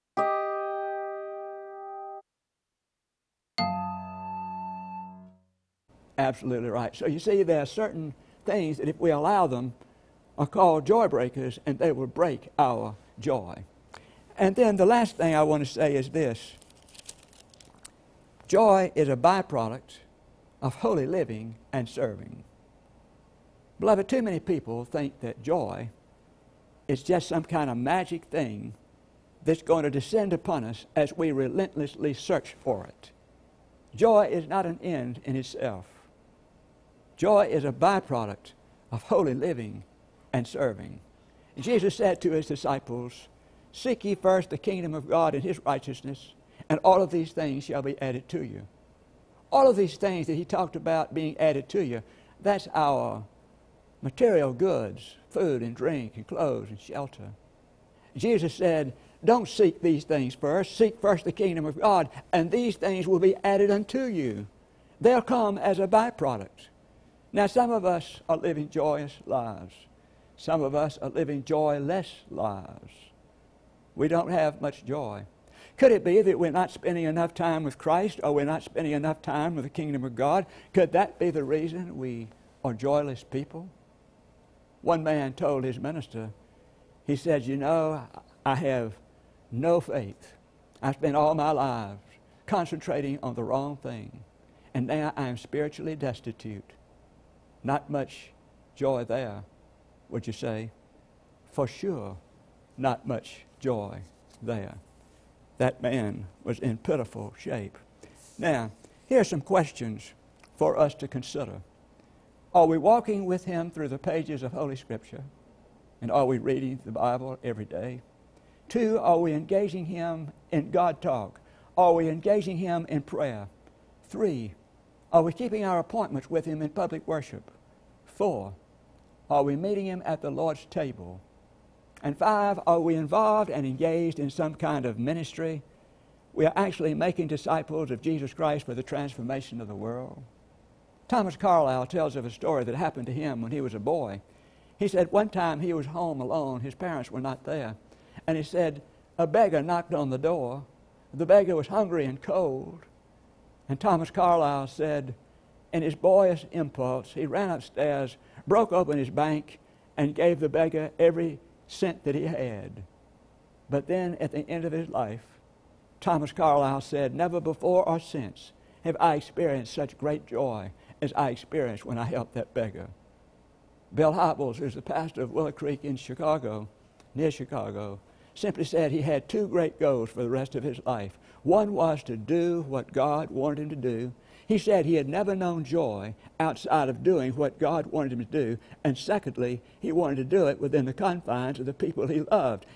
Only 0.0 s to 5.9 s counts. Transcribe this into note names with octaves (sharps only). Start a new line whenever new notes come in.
G4 D#5
F#2 F5 A5 D#6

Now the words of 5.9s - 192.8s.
Absolutely right. So you see, there are certain things that if we allow them are called joy breakers and they will break our joy. And then the last thing I want to say is this joy is a byproduct of holy living and serving. Beloved, too many people think that joy is just some kind of magic thing that's going to descend upon us as we relentlessly search for it. Joy is not an end in itself. Joy is a byproduct of holy living and serving. Jesus said to his disciples, Seek ye first the kingdom of God and his righteousness, and all of these things shall be added to you. All of these things that he talked about being added to you, that's our material goods, food and drink and clothes and shelter. Jesus said, Don't seek these things first. Seek first the kingdom of God, and these things will be added unto you. They'll come as a byproduct. Now, some of us are living joyous lives. Some of us are living joyless lives. We don't have much joy. Could it be that we're not spending enough time with Christ or we're not spending enough time with the kingdom of God? Could that be the reason we are joyless people? One man told his minister, he said, You know, I have no faith. I spent all my life concentrating on the wrong thing, and now I am spiritually destitute. Not much joy there, would you say? For sure, not much joy there. That man was in pitiful shape. Now, here are some questions for us to consider. Are we walking with Him through the pages of Holy Scripture? And are we reading the Bible every day? Two, are we engaging Him in God talk? Are we engaging Him in prayer? Three, are we keeping our appointments with Him in public worship? Four, are we meeting Him at the Lord's table? And five, are we involved and engaged in some kind of ministry? We are actually making disciples of Jesus Christ for the transformation of the world. Thomas Carlyle tells of a story that happened to him when he was a boy. He said one time he was home alone, his parents were not there, and he said, A beggar knocked on the door. The beggar was hungry and cold. And Thomas Carlyle said, in his boyish impulse, he ran upstairs, broke open his bank, and gave the beggar every cent that he had. But then at the end of his life, Thomas Carlyle said, Never before or since have I experienced such great joy as I experienced when I helped that beggar. Bill Hybels, who's the pastor of Willow Creek in Chicago, near Chicago, simply said he had two great goals for the rest of his life. One was to do what God wanted him to do. He said he had never known joy outside of doing what God wanted him to do. And secondly, he wanted to do it within the confines of the people he loved.